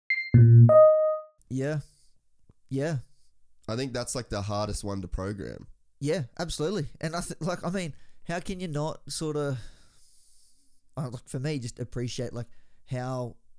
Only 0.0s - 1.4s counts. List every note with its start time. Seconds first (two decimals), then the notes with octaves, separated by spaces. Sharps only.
0.10 C7
0.34 A#2
0.69 D#5